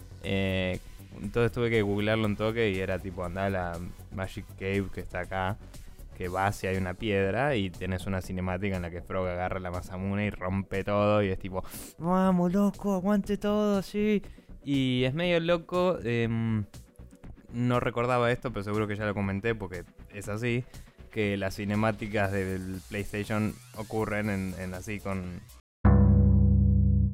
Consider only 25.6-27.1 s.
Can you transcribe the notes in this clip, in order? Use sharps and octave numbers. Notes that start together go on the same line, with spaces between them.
C#2 G2